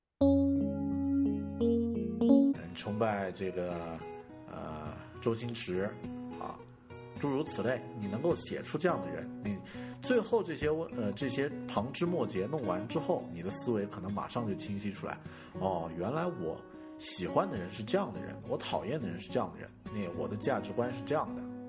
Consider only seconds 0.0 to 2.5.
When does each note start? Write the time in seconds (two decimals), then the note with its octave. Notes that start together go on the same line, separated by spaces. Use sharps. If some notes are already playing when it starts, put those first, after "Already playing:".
0.21 F2 C#4
0.56 D#3 G#3
0.91 F2
1.26 D#3 G#3
1.60 F2 A#3
1.95 F3 G#3
2.21 A#3
2.29 C#4